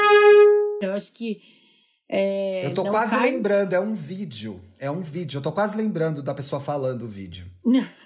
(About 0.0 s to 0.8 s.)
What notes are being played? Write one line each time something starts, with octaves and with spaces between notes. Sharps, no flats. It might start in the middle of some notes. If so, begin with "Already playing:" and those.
Already playing: G#4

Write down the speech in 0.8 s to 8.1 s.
Eu acho que. É, eu tô quase cai- lembrando, é um vídeo. É um vídeo. Eu tô quase lembrando da pessoa falando o vídeo.